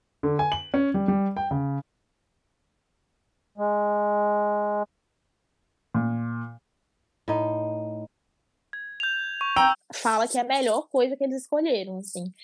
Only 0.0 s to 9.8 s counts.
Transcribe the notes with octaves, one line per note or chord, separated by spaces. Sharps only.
D3
G#5
F#7
C#4
G3
G3
G5
C#3
G#3
A#2
A2 D#4
G#6
G6 F7
C#6
G5 A#5 E6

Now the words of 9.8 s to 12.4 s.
fala que é a melhor coisa que eles escolheram, assim.